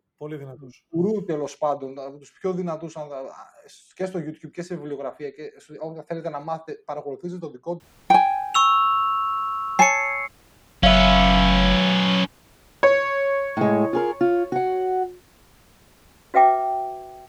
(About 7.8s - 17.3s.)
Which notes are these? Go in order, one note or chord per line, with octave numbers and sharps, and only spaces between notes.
G5 G#5
C#6 E6 F7
C#5 G#5 A5 C7 C#7
F#1 F#3 C#4 B4 E5 F5
C#5
A2 G#3
F4 G#4 A#4
F4
F#4 F#5
F#4 B4 E5 G5 D6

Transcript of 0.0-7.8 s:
πολύ δυνατούς. Ουρού, τέλος πάντων, από τους πιο δυνατούς και στο YouTube και σε βιβλιογραφία και όταν θέλετε να μάθετε, παρακολουθείτε το δικό του